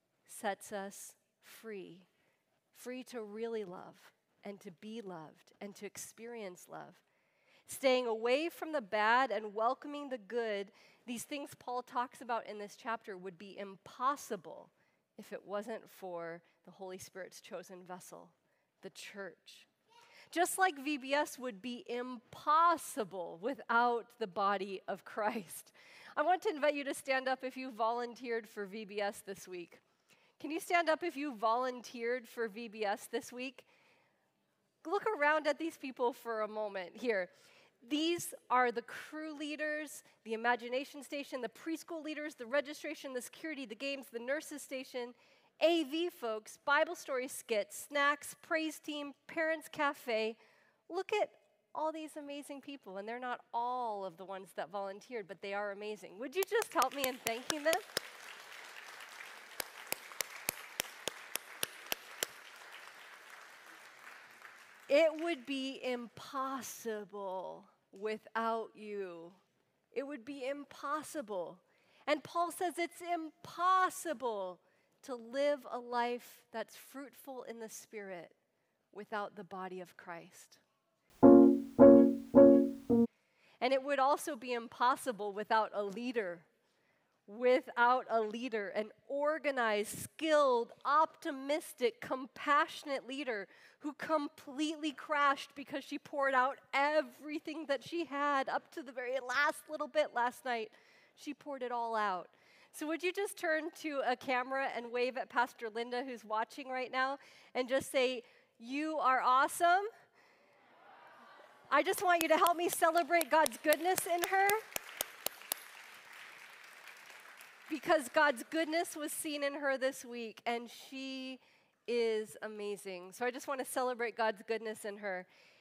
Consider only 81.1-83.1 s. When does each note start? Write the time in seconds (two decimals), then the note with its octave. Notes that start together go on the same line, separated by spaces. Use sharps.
81.23 A#3 C#4 F4 C#5
81.78 A#3 C#4 F4 C#5
82.34 A#3 C#4 F4 C#5
82.90 A#3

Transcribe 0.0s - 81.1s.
sets us free free to really love and to be loved and to experience love staying away from the bad and welcoming the good, these things Paul talks about in this chapter would be impossible if it wasn't for the Holy Spirit's chosen vessel, the church. Just like VBS would be impossible without the body of Christ. I want to invite you to stand up if you volunteered for VBS this week. Can you stand up if you volunteered for VBS this week? Look around at these people for a moment here These are the crew leaders, the imagination station, the preschool leaders, the registration, the security, the games, the nurses station, AV folks, Bible story skits, snacks, praise team, parents cafe. Look at all these amazing people, and they're not all of the ones that volunteered, but they are amazing. Would you just help me in thanking them? It would be impossible without you. It would be impossible. And Paul says it's impossible to live a life that's fruitful in the Spirit without the body of Christ.